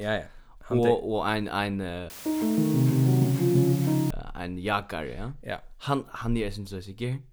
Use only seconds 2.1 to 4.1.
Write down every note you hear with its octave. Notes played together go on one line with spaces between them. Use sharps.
D#4
A3
D#3
C3
C3
F#3
C#3
F3
C#3
F3
D#4